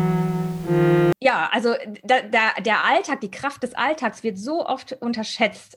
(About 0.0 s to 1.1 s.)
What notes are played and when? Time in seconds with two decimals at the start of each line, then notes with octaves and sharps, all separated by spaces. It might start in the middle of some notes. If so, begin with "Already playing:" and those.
Already playing: E3 F#3
0.66 D#3 F3